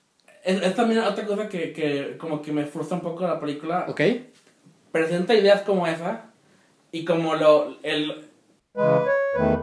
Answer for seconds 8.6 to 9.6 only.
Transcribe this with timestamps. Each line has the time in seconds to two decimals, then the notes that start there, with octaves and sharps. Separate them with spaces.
8.77 C#3 E3 G#3 B4
9.06 C#5
9.34 E2 D#3 A3 B4